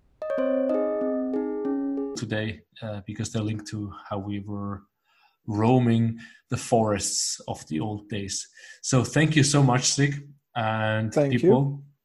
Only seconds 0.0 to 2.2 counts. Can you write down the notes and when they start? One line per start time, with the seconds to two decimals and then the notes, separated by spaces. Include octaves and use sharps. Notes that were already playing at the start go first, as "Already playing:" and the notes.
0.22 D#5
0.30 C#5
0.38 C4 C5
0.69 D#4 G#4 D#5
1.01 C4
1.34 D#4 G#4
1.65 C#4
1.97 G#4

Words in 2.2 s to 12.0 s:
today uh, because they're linked to how we were roaming the forests of the old days so thank you so much sig and thank people